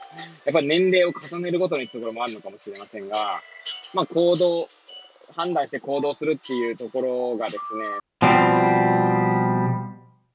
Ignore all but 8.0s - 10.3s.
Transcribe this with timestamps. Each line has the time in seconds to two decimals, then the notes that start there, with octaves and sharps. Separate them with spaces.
8.22 B2 F3 G3 C4